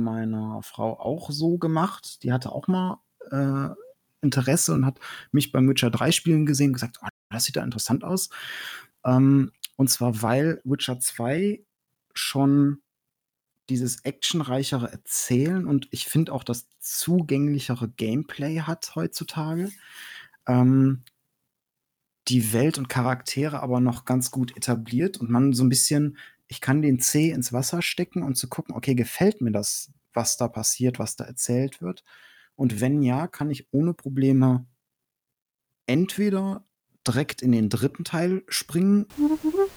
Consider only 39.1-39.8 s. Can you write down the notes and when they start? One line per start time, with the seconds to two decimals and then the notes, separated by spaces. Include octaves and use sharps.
39.18 D4
39.29 D#4
39.43 D#4
39.53 F4
39.56 G4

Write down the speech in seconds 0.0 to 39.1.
meiner Frau auch so gemacht. Die hatte auch mal äh, Interesse und hat mich beim Witcher 3 Spielen gesehen und gesagt, oh, das sieht da interessant aus. Ähm, und zwar, weil Witcher 2 schon dieses actionreichere Erzählen und ich finde auch das zugänglichere Gameplay hat heutzutage. Ähm, die Welt und Charaktere aber noch ganz gut etabliert und man so ein bisschen, ich kann den C ins Wasser stecken und zu gucken, okay, gefällt mir das, was da passiert, was da erzählt wird? Und wenn ja, kann ich ohne Probleme entweder direkt in den dritten Teil springen